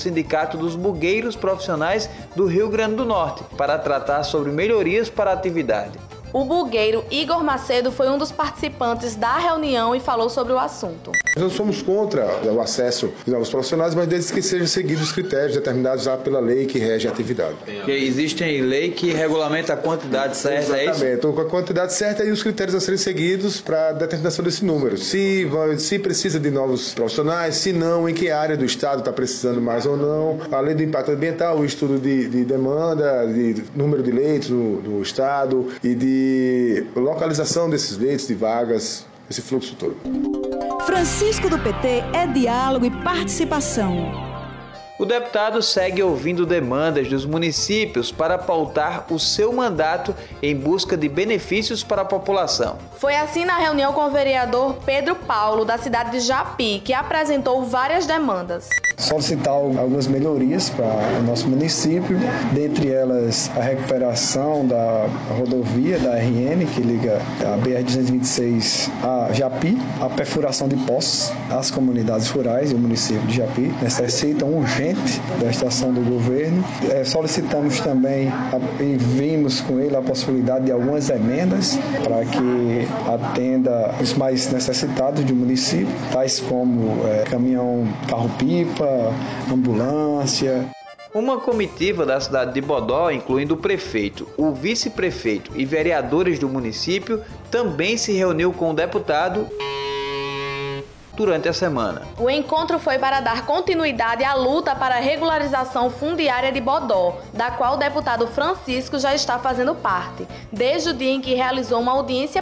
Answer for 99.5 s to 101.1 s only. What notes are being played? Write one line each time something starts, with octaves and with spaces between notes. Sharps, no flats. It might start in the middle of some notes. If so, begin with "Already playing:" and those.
Already playing: G#4
C#3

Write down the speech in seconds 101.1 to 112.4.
durante a semana. O encontro foi para dar continuidade à luta para a regularização fundiária de Bodó, da qual o deputado Francisco já está fazendo parte, desde o dia em que realizou uma audiência